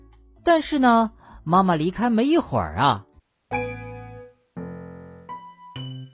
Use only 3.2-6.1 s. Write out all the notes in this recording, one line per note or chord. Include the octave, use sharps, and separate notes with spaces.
A1 B3 G#5 D7
F1 F3
B5
C3 F#7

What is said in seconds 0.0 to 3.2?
但是呢，妈妈离开没一会儿啊，